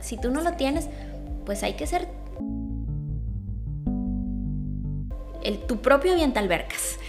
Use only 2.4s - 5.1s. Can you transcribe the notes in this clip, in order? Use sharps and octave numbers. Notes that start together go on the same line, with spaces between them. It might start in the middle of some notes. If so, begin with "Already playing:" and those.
Already playing: A3 C#4
A1
A1
D3
A1
G2
A1
D3
G1 G3 B3
G1
G1
D3
G1
D3